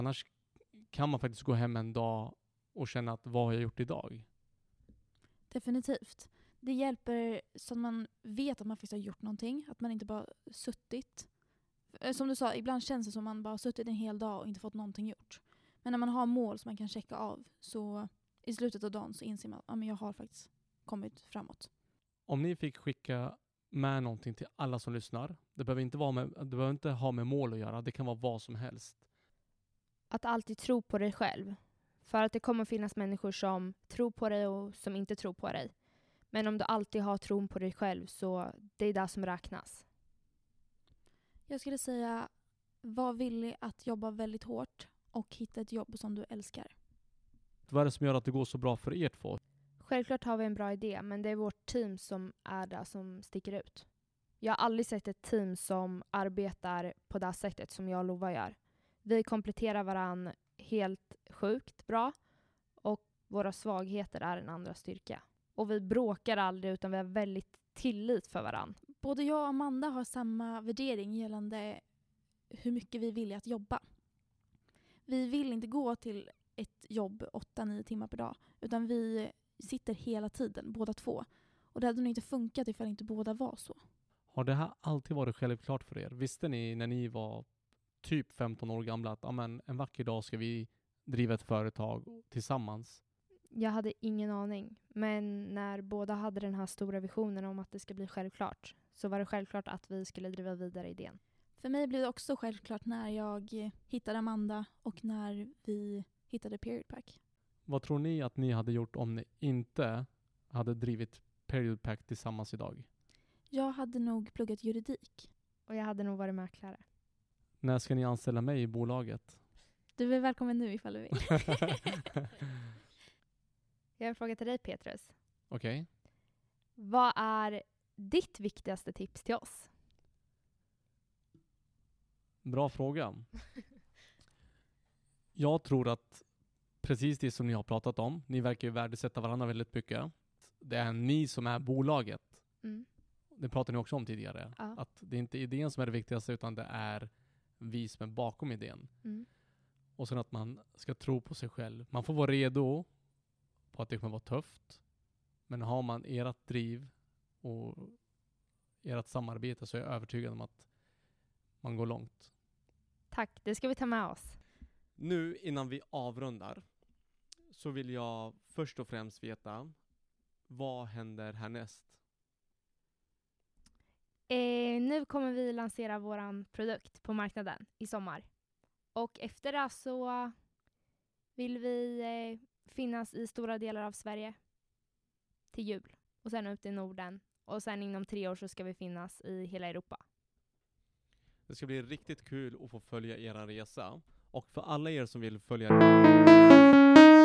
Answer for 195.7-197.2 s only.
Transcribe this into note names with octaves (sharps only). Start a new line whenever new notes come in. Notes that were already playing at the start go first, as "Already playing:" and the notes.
Already playing: A2 E3 A3
E4
D#4
E4
C#4
C#4
D#4